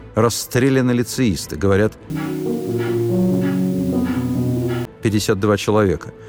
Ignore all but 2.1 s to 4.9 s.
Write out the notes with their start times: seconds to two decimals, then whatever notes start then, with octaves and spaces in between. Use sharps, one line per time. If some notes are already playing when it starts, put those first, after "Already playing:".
Already playing: F#2 D#3
2.24 F#4
2.46 A#3
2.67 A#2
2.87 A#2
3.09 F#3
3.30 C#3
3.50 F#3
3.72 F2
3.92 B3
4.14 B2
4.35 B2
4.56 F4